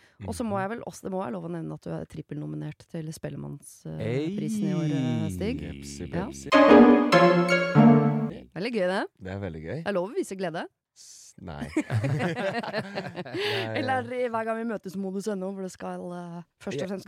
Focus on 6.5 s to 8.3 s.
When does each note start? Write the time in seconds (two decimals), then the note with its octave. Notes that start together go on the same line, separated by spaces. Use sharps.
6.52 C#4 D4 C#5 D#5 C6
6.68 A#3 B3 D4 G#4
7.12 F3 F4 C#5 C6 E6
7.48 C#5 F6 C#7
7.75 D3 A3 A#3